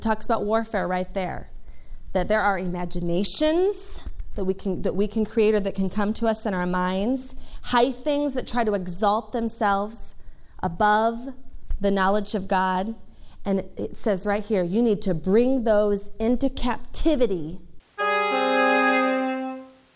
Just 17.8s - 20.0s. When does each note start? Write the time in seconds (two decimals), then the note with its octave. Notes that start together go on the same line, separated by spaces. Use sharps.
17.99 G3 G#4
18.32 C4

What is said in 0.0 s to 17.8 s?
talks about warfare right there. That there are imaginations that we can that we can create or that can come to us in our minds, high things that try to exalt themselves above the knowledge of God. And it says right here, you need to bring those into captivity,